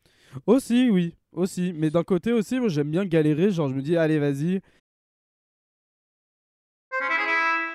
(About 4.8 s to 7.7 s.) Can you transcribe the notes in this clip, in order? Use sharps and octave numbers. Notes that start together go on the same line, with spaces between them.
C5
C#4
E4
G#4
E4